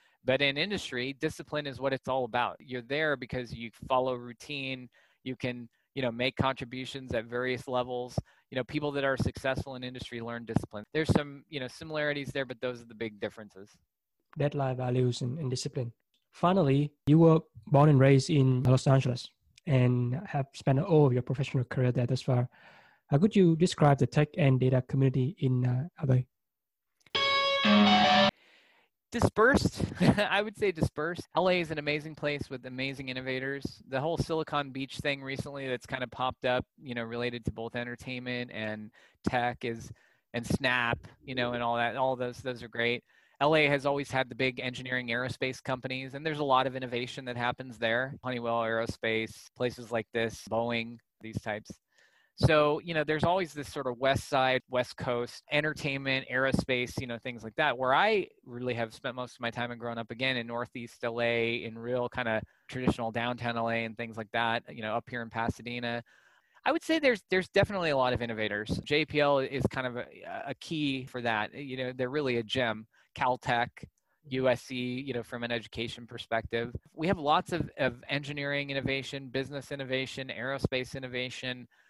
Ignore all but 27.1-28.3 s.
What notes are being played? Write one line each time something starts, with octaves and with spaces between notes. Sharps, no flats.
C#5
G#2
E3 F#5
G#3 D5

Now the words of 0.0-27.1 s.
but in industry, discipline is what it's all about. You're there because you follow routine. You can, you know, make contributions at various levels. You know, people that are successful in industry learn discipline. There's some, you know, similarities there, but those are the big differences. Deadline values and, and discipline. Finally, you were born and raised in Los Angeles and have spent all of your professional career there thus far. How could you describe the tech and data community in uh, LA?